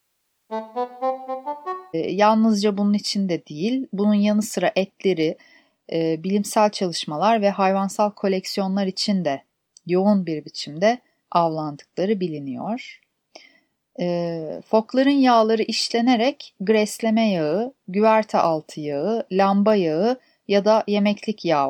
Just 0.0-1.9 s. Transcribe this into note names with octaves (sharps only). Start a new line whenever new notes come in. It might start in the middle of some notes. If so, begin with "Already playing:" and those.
A3
B3
C4
C4
D4
F#4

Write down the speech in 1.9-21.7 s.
yalnızca bunun için de değil, bunun yanı sıra etleri, e, bilimsel çalışmalar ve hayvansal koleksiyonlar için de yoğun bir biçimde avlandıkları biliniyor. E, fokların yağları işlenerek gresleme yağı, güverte altı yağı, lamba yağı ya da yemeklik yağ